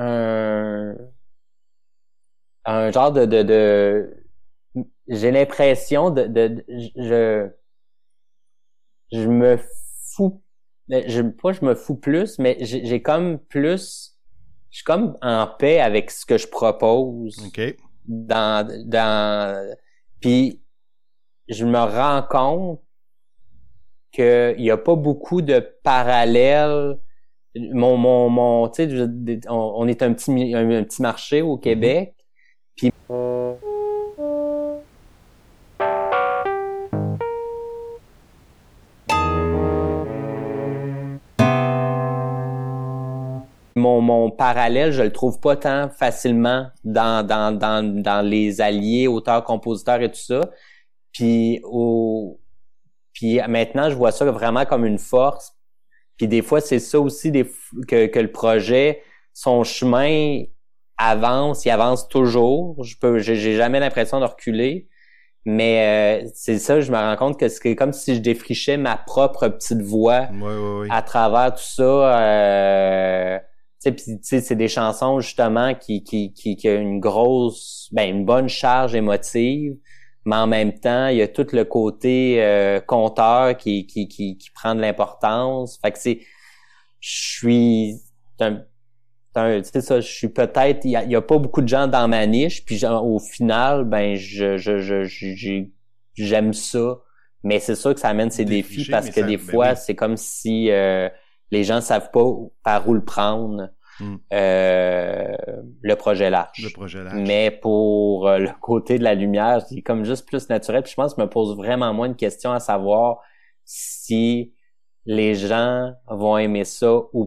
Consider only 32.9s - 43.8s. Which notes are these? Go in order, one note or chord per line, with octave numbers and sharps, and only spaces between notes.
B2
G#4
D4
G4 D5 E5 G5 A5
B4 C#5 F#5 C#6 D6 F6
G4
G#2 D#3
A#4
E2 D#3 G#4 A5
D#3
A2 C#3
C3 B3